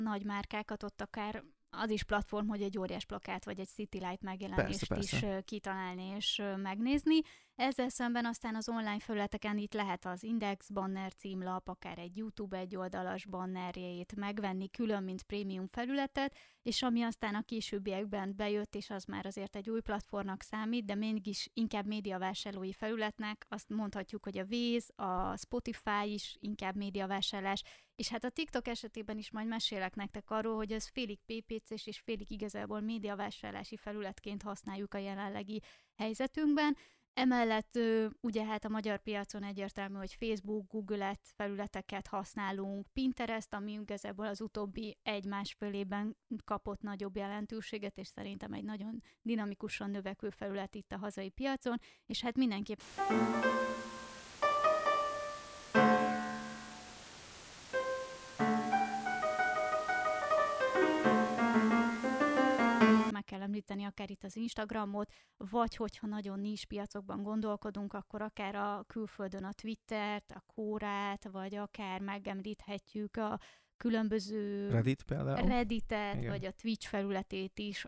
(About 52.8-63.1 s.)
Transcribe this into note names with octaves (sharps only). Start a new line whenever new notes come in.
G4
A#2 A3 A4
D5
C5
D5
D#5
D5
D3 A3 C5
C5
D3 A3
G5
F#5
D#5
F#5
D#5
D#5
F#5
D#5
D5
D#5
D5
C5
F#4
D#4
D3 A3 C5
A#3
A3
A#3
C4
D4
C4
A#3
A3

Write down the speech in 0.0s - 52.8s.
a nagy márkákat, ott akár az is platform, hogy egy óriás plakát vagy egy City Light megjelenést persze, persze. is kitalálni és megnézni. Ezzel szemben aztán az online felületeken itt lehet az Index banner címlap, akár egy YouTube egy oldalas bannerjét megvenni külön, mint prémium felületet, és ami aztán a későbbiekben bejött, és az már azért egy új platformnak számít, de mégis inkább médiavásárlói felületnek, azt mondhatjuk, hogy a Waze, a Spotify is inkább médiavásárlás, és hát a TikTok esetében is majd mesélek nektek arról, hogy ez félig PPC-s és félig igazából médiavásárlási felületként használjuk a jelenlegi helyzetünkben, Emellett ugye hát a magyar piacon egyértelmű, hogy Facebook, Google felületeket használunk, Pinterest, ami igazából az utóbbi egy-másfél évben kapott nagyobb jelentőséget, és szerintem egy nagyon dinamikusan növekvő felület itt a hazai piacon, és hát mindenképp